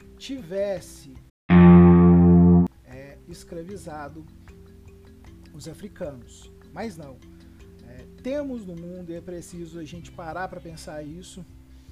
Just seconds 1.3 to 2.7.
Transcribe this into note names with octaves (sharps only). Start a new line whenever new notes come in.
F2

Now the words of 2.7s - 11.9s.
é, escravizado os africanos. Mas não. É, temos no mundo e é preciso a gente parar para pensar isso.